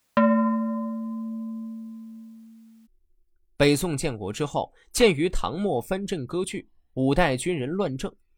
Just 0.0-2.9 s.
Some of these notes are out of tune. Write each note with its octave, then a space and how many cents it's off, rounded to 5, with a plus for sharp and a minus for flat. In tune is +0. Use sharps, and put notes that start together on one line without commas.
A3 +30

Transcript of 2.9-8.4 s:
北宋建国之后，鉴于唐末藩镇割据，五代军人乱政，